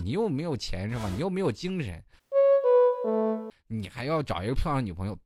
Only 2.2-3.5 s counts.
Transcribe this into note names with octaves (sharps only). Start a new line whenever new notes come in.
C#5
B4
A3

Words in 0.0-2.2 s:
你又没有钱是吧？你又没有精神，